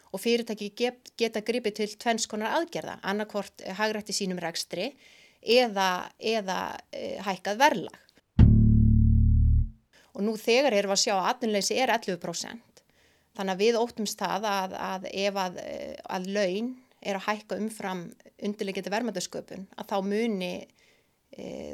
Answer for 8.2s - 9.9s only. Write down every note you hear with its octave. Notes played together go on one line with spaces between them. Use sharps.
D1 A3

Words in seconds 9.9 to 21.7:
Og nú þegar erum við að sjá að atvinnleysi er 11%. Þannig að við óttumst það að, að ef að, að laun er að hækka umfram undirleikiti vermaðasköpun að þá muni e,